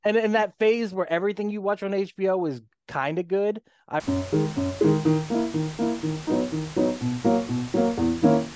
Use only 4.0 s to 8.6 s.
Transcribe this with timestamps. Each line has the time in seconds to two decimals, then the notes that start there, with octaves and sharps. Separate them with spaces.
4.07 F#2
4.32 D#3 G#3
4.56 F#2
4.81 D#3 G#3
5.05 D#3
5.30 A#3 E4
5.54 D#3
5.79 A#3 E4
6.03 D#3
6.27 F#3 B3 D#4
6.52 D#3
6.76 F#3 B3 D#4
7.01 B2
7.24 F#3 A#3
7.49 B2
7.74 F#3 A#3
7.97 E2
8.22 D#3 A#3 C#4 E4